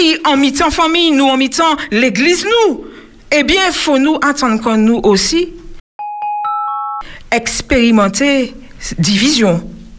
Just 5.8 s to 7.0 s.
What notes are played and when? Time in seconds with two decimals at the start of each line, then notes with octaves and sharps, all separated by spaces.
5.99 G#5
6.22 G#5
6.45 E6
6.68 C#6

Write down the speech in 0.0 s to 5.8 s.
en mi-temps famille, nous en mi-temps l'église, nous, eh bien, faut nous attendre que nous aussi